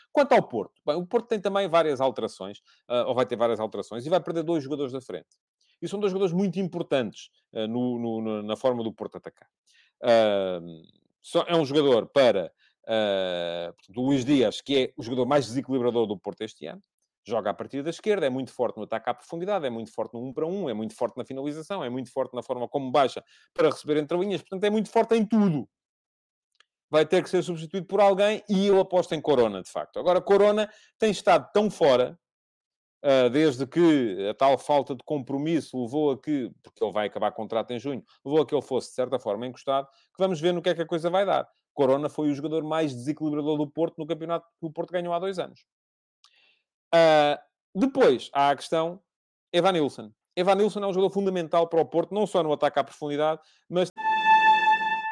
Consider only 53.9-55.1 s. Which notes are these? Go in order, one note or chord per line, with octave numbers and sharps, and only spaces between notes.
A5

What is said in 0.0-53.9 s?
Quanto ao Porto, bem, o Porto tem também várias alterações, ou vai ter várias alterações, e vai perder dois jogadores da frente. E são dois jogadores muito importantes no, no, na forma do Porto atacar. é um jogador para uh, o Luís Dias, que é o jogador mais desequilibrador do Porto este ano joga a partir da esquerda, é muito forte no ataque à profundidade, é muito forte no 1 para 1, é muito forte na finalização, é muito forte na forma como baixa para receber entre linhas, portanto é muito forte em tudo. Vai ter que ser substituído por alguém e eu aposto em Corona, de facto. Agora, Corona tem estado tão fora, uh, desde que a tal falta de compromisso levou a que, porque ele vai acabar contrato em junho, levou a que ele fosse, de certa forma, encostado, que vamos ver no que é que a coisa vai dar. Corona foi o jogador mais desequilibrador do Porto no campeonato que o Porto ganhou há dois anos. Uh, depois há a questão Evanilson. Evanilson é um jogador fundamental para o Porto, não só no ataque à profundidade, mas